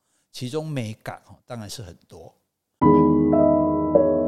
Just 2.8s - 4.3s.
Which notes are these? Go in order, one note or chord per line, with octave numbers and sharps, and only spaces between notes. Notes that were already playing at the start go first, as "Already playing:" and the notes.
E2 D#3 G#3 B5
E5
D#5
C#5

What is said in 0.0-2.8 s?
其中美感哦当然是很多，